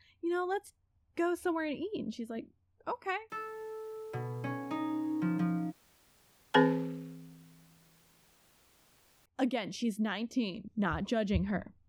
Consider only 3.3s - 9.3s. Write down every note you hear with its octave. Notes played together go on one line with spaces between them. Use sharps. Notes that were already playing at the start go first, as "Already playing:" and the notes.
A4
B2
C#4
D#4
F3
F3
E3 C4 G#4 B4 A5